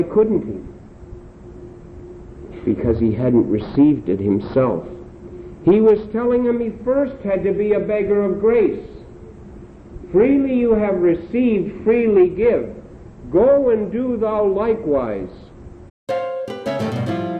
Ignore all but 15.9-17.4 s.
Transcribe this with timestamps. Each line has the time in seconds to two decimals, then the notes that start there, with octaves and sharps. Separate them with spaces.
16.09 C5 C#5 F5
16.48 G4 B4
16.66 C#3 C#4 C#5 E5
16.79 F#2 A#2 D#3 A3 G4
16.92 G2 B2
17.06 F3 G3 E4 F4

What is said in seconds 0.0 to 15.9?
couldn't he? Because he hadn't received it himself. He was telling him he first had to be a beggar of grace. Freely you have received, freely give. Go and do thou likewise.